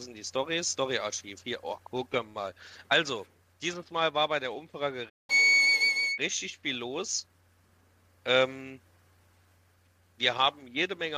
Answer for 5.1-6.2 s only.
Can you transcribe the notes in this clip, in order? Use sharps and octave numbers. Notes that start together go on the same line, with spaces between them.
C#7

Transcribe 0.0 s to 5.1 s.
sind die Stories? Story-Archiv. Hier, oh, gucken mal. Also, dieses Mal war bei der Umfrage